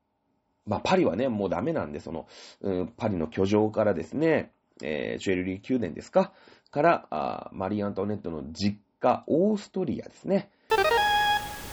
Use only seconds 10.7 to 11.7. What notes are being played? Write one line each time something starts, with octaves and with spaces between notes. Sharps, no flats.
A4
G4
D#5
A#4
G#5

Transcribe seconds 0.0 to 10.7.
まあ、パリはね、もうダメなんで、その、うん、パリの居城からですね、えー、チュエルリー宮殿ですか？から、マリー・アントネットの実家、オーストリアですね、